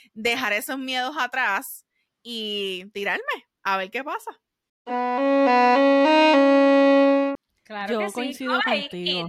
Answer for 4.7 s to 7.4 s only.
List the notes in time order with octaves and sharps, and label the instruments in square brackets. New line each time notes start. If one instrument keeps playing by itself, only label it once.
[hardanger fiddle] B3
C#4
B3
C#4
D#4
C#4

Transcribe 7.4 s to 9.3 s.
Claro Yo coincido contigo.